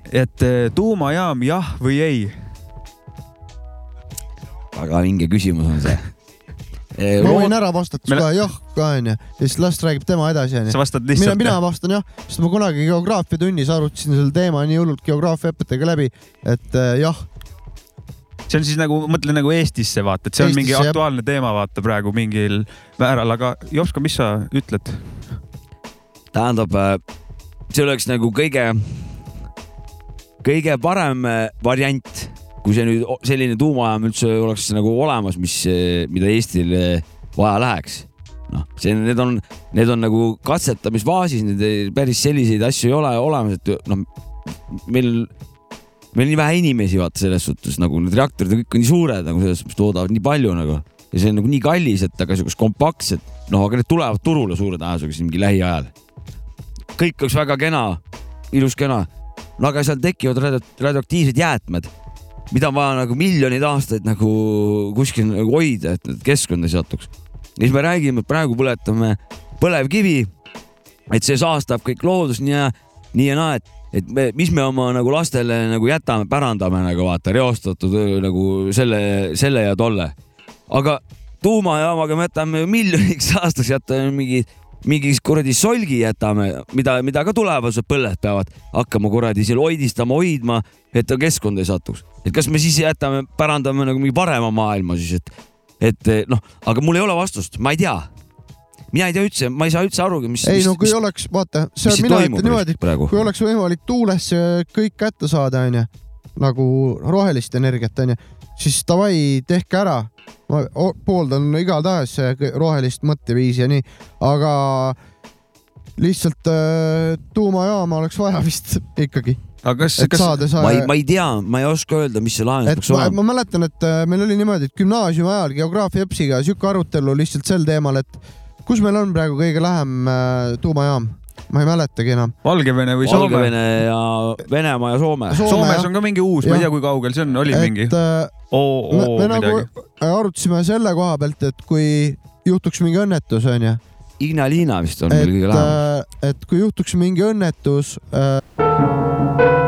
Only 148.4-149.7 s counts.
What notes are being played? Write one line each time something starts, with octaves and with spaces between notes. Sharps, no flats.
D#2 A4
C#3
D#2
C#3
D#2 B4